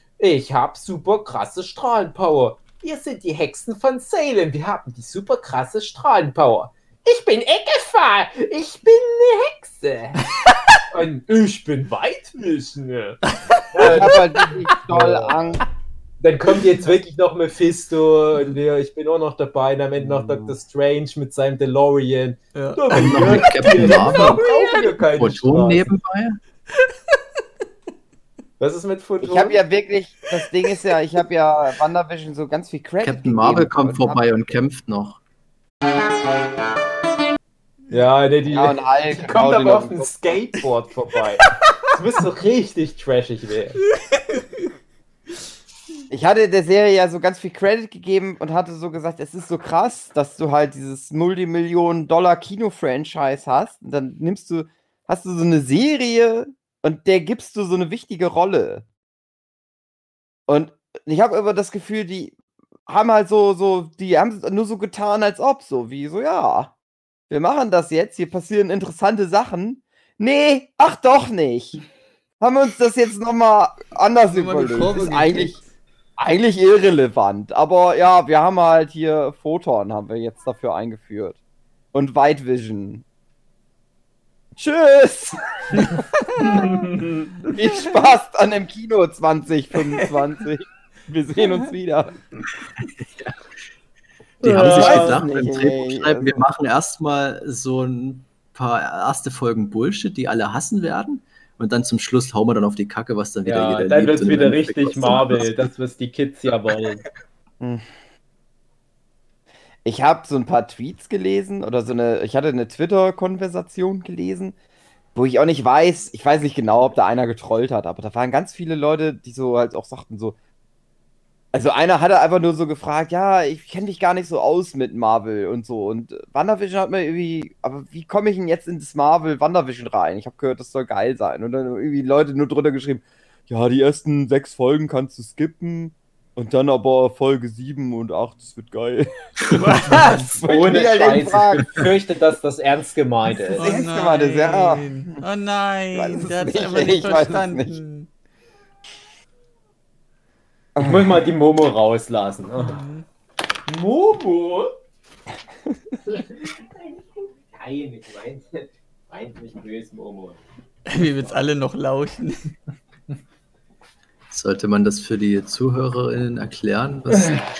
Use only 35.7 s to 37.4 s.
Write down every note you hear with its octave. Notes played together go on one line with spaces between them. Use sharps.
C#3
G#3
G#4
C3
A2
D5
E4
D4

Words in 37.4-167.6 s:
Ja, ne, die, ja, und Hulk die kommt aber auf dem. Skateboard vorbei. Das müsste richtig trashig werden. Ich hatte der Serie ja so ganz viel Credit gegeben und hatte so gesagt, es ist so krass, dass du halt dieses Multimillionen-Dollar-Kino-Franchise hast. Und dann nimmst du, hast du so eine Serie und der gibst du so eine wichtige Rolle. Und ich habe immer das Gefühl, die haben halt so, so, die haben nur so getan, als ob, so wie so, ja, wir machen das jetzt, hier passieren interessante Sachen. Nee, ach doch nicht. Haben wir uns das jetzt nochmal anders überlegt. Kurve Ist eigentlich. Eigentlich irrelevant. Aber ja, wir haben halt hier Photon, haben wir jetzt dafür eingeführt. Und White Vision. Tschüss! Viel Spaß an dem Kino 2025. Wir sehen uns wieder. Die haben sich weiß gedacht, nicht, beim Drehbuchschreiben, wir machen erstmal so ein paar erste Folgen Bullshit, die alle hassen werden. Und dann zum Schluss hauen wir dann auf die Kacke, was dann wieder Ja, jeder dann wird es wieder richtig Marvel, das was die Kids ja wollen. Ich habe so ein paar Tweets gelesen oder so eine, ich hatte eine Twitter-Konversation gelesen, wo ich auch nicht weiß, ich weiß nicht genau, ob da einer getrollt hat, aber da waren ganz viele Leute, die so halt auch sagten so, also einer hatte einfach nur so gefragt, ja, ich kenne dich gar nicht so aus mit Marvel und so und WandaVision hat mir irgendwie, aber wie komme ich denn jetzt in das Marvel WandaVision rein? Ich habe gehört, das soll geil sein und dann irgendwie Leute nur drunter geschrieben, ja, die ersten sechs Folgen kannst du skippen und dann aber Folge 7 und 8, das wird geil. Was? Ohne mich eben Scheiß. fragen. Ich befürchte, dass das ernst gemeint ist. Oh Das erste Mal, das- ja. nein. Oh nein, es der hat es nicht, einfach nicht verstanden. Ich muss mal die Momo rauslassen. Oh. Momo? Nein, ich meine mein nicht böse, Momo. Wir jetzt alle noch lauschen. Sollte man das für die ZuhörerInnen erklären, was,